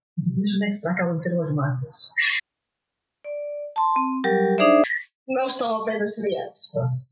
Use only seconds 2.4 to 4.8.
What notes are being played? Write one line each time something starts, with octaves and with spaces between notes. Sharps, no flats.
D5
A5 C6
C4
F#3 G3 G4 A#4
D4 D#4 G#4 C5 D5 E5